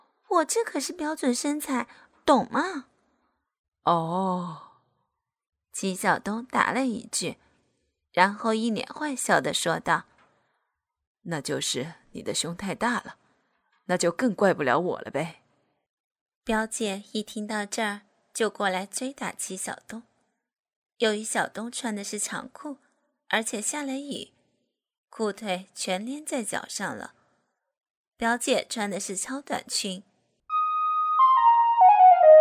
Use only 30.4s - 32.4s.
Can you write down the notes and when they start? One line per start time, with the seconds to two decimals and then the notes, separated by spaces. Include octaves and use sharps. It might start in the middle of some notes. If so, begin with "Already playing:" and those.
30.50 D#6
31.19 C6
31.37 A#5
31.81 F#5
31.89 G#5
32.00 F#5
32.11 F5
32.23 D#5